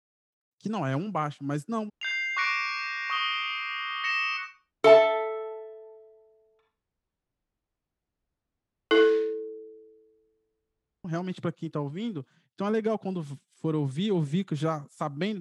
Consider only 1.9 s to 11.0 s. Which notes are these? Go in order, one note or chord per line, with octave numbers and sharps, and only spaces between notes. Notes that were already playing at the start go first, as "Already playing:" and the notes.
G6 C7 F7
C#6 D6 F#6 A#6 C#7 D7
C#6 D#6 G7
A#6 C#7 E7
A4 E5 A5
E4 A4